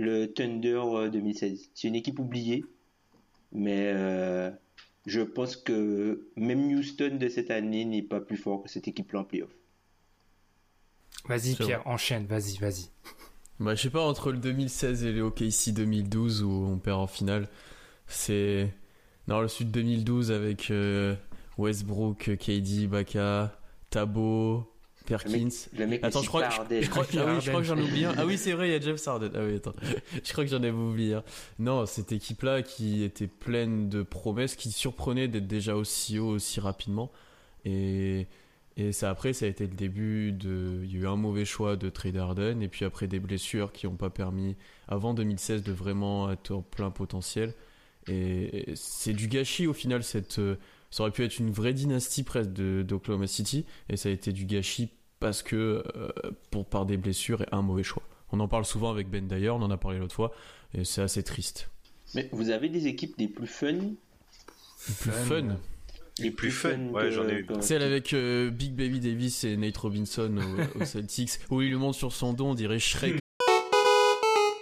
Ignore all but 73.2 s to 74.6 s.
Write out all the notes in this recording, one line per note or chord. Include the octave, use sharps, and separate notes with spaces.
B4
F#4 A4
G#4 B4
G#4 B4
A4
G#4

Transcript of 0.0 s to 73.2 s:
le Thunder euh, 2016. C'est une équipe oubliée, mais euh, je pense que même Houston de cette année n'est pas plus fort que cette équipe-là en playoff. Vas-y, Pierre, enchaîne, vas-y, vas-y. Bah, je sais pas, entre le 2016 et le OKC 2012 où on perd en finale, c'est. Non, le sud 2012 avec euh, Westbrook, KD, Ibaka, Tabo, Perkins. Le mec, Attends, je crois, James je, crois, ah oui, je crois que j'en oublie un. Ah oui, c'est vrai, il y a Jeff Sarden. Ah oui, attends. Je crois que j'en avais oublié un. Non, cette équipe-là qui était pleine de promesses, qui surprenait d'être déjà aussi haut aussi rapidement. Et, et ça, après, ça a été le début de, il y a eu un mauvais choix de trade Harden, et puis après des blessures qui n'ont pas permis, avant 2016, de vraiment être en plein potentiel. Et c'est du gâchis au final, cette, euh, ça aurait pu être une vraie dynastie presque de, d'Oklahoma City, et ça a été du gâchis parce que, euh, pour, par des blessures et un mauvais choix. On en parle souvent avec Ben d'ailleurs, on en a parlé l'autre fois, et c'est assez triste. Mais vous avez des équipes les plus fun, Plus fun? les plus fun, ouais, j'en ai eu. Celle avec euh, Big Baby Davis et Nate Robinson au, au Celtics, où il lui monte sur son dos, on dirait Shrek